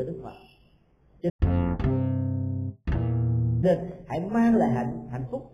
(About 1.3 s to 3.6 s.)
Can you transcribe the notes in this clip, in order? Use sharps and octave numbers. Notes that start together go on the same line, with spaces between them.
F#1 F2
G2 C3
E2 A#2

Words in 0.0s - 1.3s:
đức phật. Cho